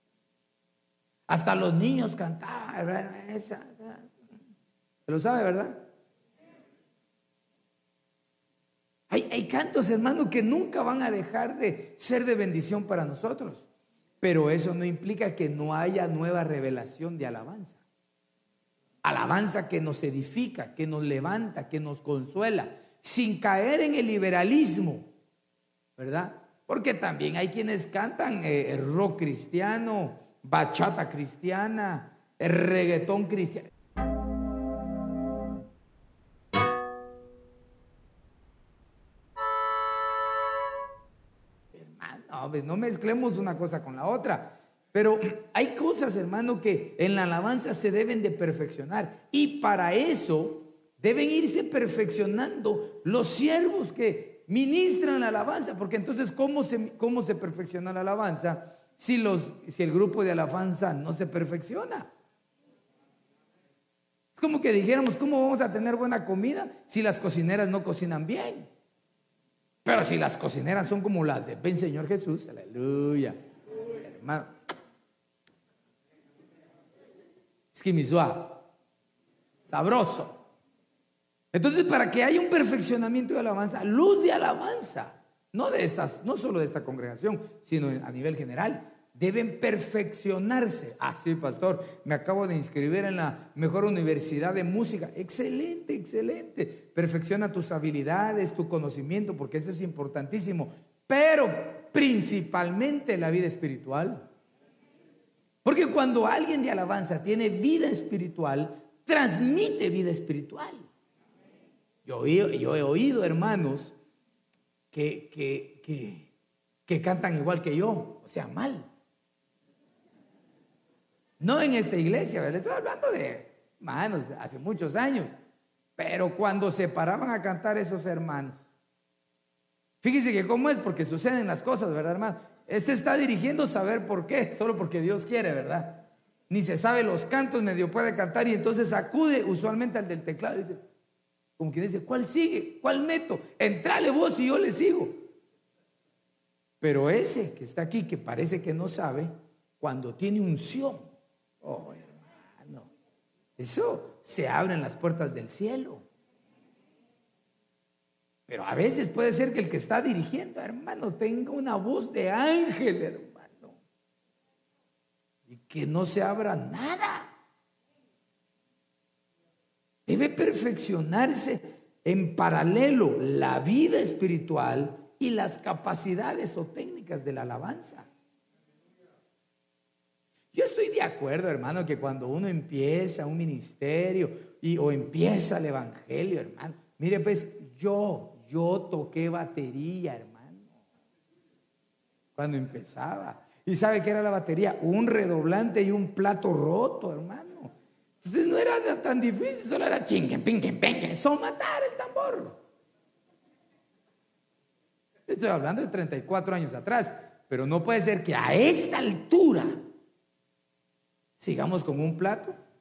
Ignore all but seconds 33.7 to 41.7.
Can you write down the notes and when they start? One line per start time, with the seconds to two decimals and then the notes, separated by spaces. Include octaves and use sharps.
33.96 A#1 G#3 C4 E5
36.53 B3 F#4 C#5
39.38 A4 C#5 B5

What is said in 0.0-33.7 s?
Hasta los niños cantaban, esa, lo sabe, verdad? Hay, hay, cantos, hermano, que nunca van a dejar de ser de bendición para nosotros. Pero eso no implica que no haya nueva revelación de alabanza. alabanza que nos edifica, que nos levanta, que nos consuela, sin caer en el liberalismo, ¿verdad? Porque también hay quienes cantan eh, rock cristiano, bachata cristiana, reggaetón cristiano.